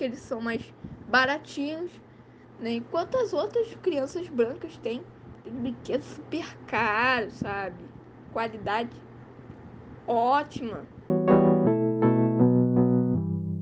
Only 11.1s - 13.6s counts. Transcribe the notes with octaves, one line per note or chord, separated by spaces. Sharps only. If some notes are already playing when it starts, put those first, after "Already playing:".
Already playing: E3 G3 B3 F#4 C#5
E3 G3 B3 F#4 C#5
B2 A3 E4 A4
B2 A3 E4 A4
B2 F#3 B3
B2 F#3 B3
G2 E3 G3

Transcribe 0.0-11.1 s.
eles são mais baratinhos, né? Enquanto as outras crianças brancas têm, tem brinquedos super caros, sabe? Qualidade ótima,